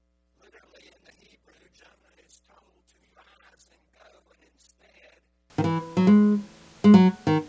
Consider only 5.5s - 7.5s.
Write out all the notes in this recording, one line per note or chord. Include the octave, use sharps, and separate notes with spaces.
D#3
E3
F#3
G#3
G#3
F#3
D#3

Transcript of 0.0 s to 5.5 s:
Literally in the Hebrew, Jonah is told to rise and go, and instead